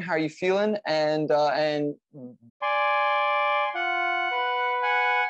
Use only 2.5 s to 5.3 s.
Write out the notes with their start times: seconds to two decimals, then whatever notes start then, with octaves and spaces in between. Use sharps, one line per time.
2.62 D5 G#5 C6
3.75 F4 F#5
4.31 B4
4.83 F#5 G#5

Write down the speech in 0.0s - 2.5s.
How are you feeling? And uh, and